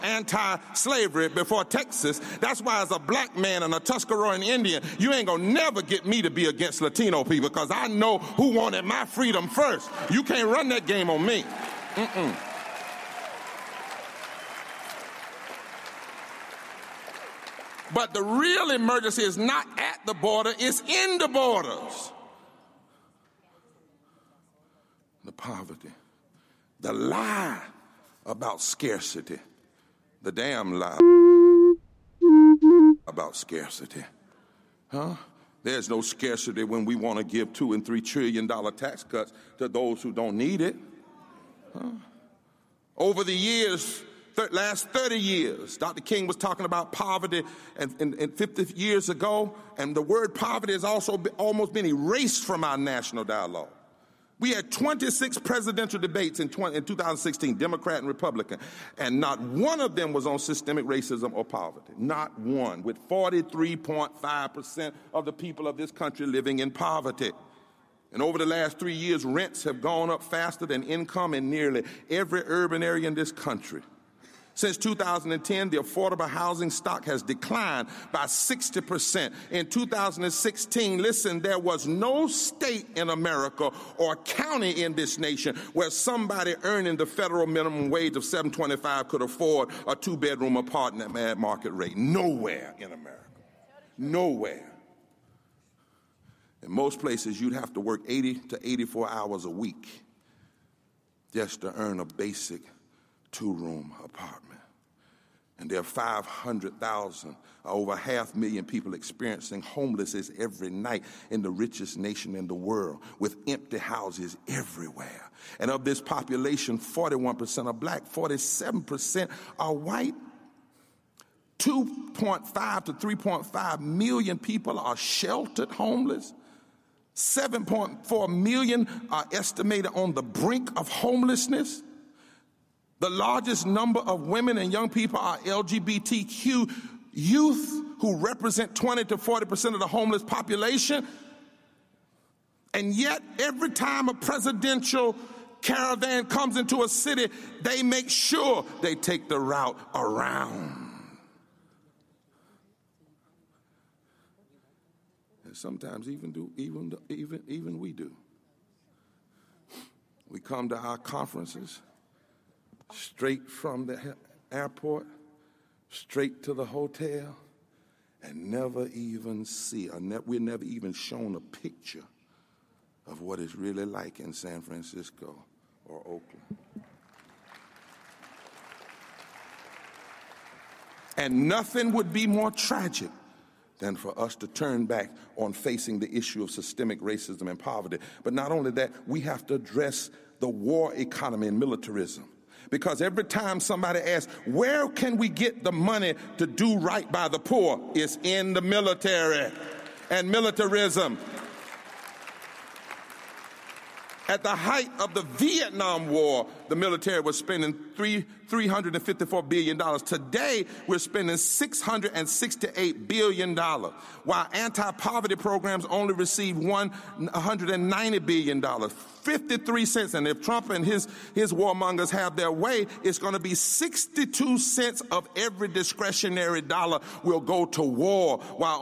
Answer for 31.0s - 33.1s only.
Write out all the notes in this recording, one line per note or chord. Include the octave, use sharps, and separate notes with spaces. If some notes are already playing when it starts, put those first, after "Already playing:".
Already playing: F4
F4
D#4
D#4
F4
D#4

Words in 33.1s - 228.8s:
about scarcity. Huh? There's no scarcity when we want to give two and three trillion dollar tax cuts to those who don't need it. Huh? Over the years, th- last 30 years, Dr. King was talking about poverty and, and, and 50 years ago, and the word poverty has also been, almost been erased from our national dialogue. We had 26 presidential debates in, 20, in 2016, Democrat and Republican, and not one of them was on systemic racism or poverty. Not one, with 43.5% of the people of this country living in poverty. And over the last three years, rents have gone up faster than income in nearly every urban area in this country. Since 2010, the affordable housing stock has declined by 60%. In 2016, listen, there was no state in America or county in this nation where somebody earning the federal minimum wage of 725 could afford a two bedroom apartment at market rate. Nowhere in America. Nowhere. In most places, you'd have to work 80 to 84 hours a week just to earn a basic two room apartment. And there are 500,000, over half million people experiencing homelessness every night in the richest nation in the world with empty houses everywhere. And of this population, 41% are black, 47% are white. 2.5 to 3.5 million people are sheltered homeless. 7.4 million are estimated on the brink of homelessness. The largest number of women and young people are LGBTQ youth who represent 20 to 40% of the homeless population. And yet, every time a presidential caravan comes into a city, they make sure they take the route around. And sometimes even do even even even we do. We come to our conferences straight from the airport, straight to the hotel, and never even see, or ne- we're never even shown a picture of what it's really like in San Francisco or Oakland. And nothing would be more tragic than for us to turn back on facing the issue of systemic racism and poverty. But not only that, we have to address the war economy and militarism. Because every time somebody asks, where can we get the money to do right by the poor? It's in the military and militarism. At the height of the Vietnam War, the military was spending three, $354 billion. Today, we're spending $668 billion, while anti-poverty programs only receive $190 billion. 53 cents. And if Trump and his, his warmongers have their way, it's going to be 62 cents of every discretionary dollar will go to war, while